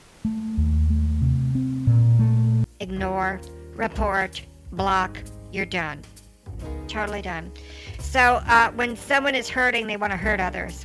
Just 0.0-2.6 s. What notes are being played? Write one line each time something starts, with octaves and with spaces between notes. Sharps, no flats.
A3
D#2
A3
C3
C4
A#2
A3